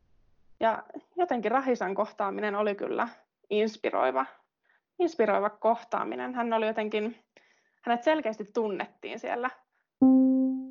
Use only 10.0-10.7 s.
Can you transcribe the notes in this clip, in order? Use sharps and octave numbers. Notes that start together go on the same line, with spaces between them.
C4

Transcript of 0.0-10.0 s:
Ja jotenkin Rahisan kohtaaminen oli kyllä inspiroiva, inspiroiva kohtaaminen. Hän oli jotenkin, hänet selkeästi tunnettiin siellä